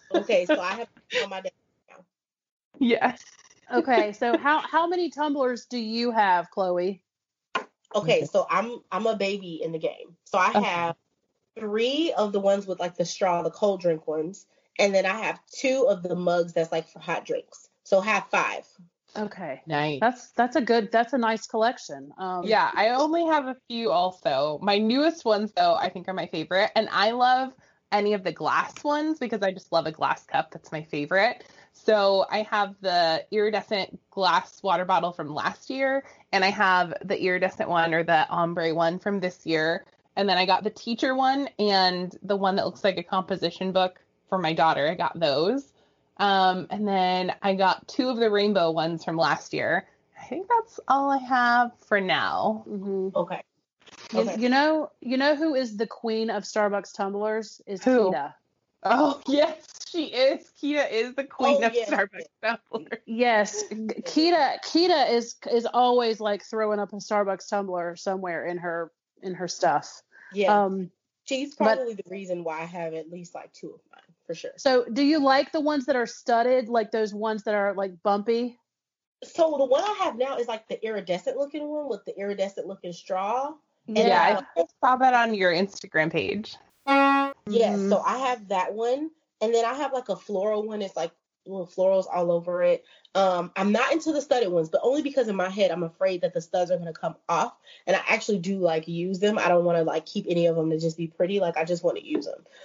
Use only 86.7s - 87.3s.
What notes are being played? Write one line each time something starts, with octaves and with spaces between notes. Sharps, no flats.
C#4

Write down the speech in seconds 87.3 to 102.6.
Yeah, mm-hmm. so I have that one, and then I have like a floral one. It's like little florals all over it. Um, I'm not into the studded ones, but only because in my head I'm afraid that the studs are gonna come off, and I actually do like use them. I don't want to like keep any of them to just be pretty. Like I just want to use them.